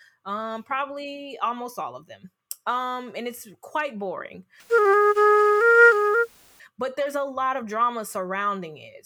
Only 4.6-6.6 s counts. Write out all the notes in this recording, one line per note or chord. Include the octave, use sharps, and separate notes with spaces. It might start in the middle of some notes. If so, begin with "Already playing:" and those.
A#4
G#4
G4
G#4
G#4
A#4
G#4
A#4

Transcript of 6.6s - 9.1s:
but there's a lot of drama surrounding it.